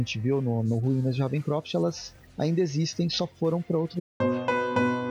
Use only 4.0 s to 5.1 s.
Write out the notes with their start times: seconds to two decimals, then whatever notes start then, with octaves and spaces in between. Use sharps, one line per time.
4.20 B2 C5
4.48 B3 B4
4.76 B2 B4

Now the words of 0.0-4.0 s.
gente viu no, no Ruínas de Ravencroft, elas ainda existem, só foram para outro